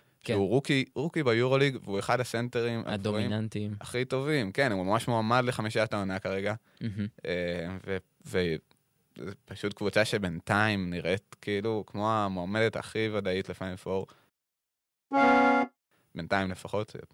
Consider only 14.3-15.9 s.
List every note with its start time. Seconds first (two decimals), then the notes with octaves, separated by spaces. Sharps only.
15.12 C#4
15.17 F5
15.21 B3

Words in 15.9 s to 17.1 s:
בינתיים לפחות,